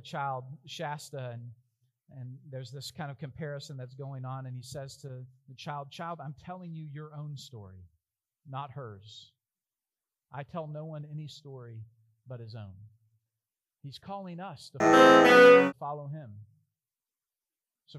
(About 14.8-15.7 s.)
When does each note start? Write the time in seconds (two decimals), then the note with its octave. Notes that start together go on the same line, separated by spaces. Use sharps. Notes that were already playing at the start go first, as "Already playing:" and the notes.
Already playing: A2 E3 G#3
14.93 C4
15.25 C#3 F#3 B3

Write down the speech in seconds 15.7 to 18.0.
follow him. So